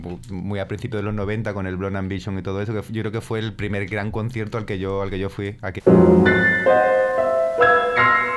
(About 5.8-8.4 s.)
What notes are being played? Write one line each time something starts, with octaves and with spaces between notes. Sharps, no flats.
F2 G#2 F3 F#3 C4
F#6 A6 B6 C7
C5 D#5 F#5
E5
B4 F5 E6 G#6
C6 E6 F6 A#6 C7 C#7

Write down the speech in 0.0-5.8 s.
muy a principios de los 90 con el Blonde Ambition y todo eso, que yo creo que fue el primer gran concierto al que yo, al que yo fui aquí